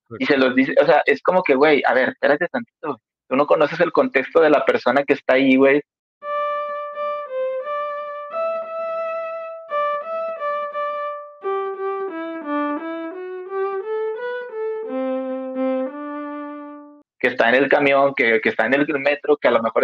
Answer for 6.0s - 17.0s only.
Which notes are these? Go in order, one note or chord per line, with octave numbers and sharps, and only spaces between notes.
D5
D5
C5
D5
E5
E5
D5
E5
D5
D5
G4
G4
E4
D4
E4
F#4
G4
A4
B4
A4
C4
C4
D4